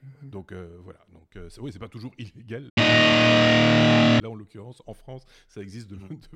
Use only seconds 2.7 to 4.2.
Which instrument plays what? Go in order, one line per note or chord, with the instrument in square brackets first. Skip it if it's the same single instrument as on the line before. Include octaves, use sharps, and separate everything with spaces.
[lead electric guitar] A#2 D#4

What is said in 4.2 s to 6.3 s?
Là, en l'occurrence, en France, ça existe de,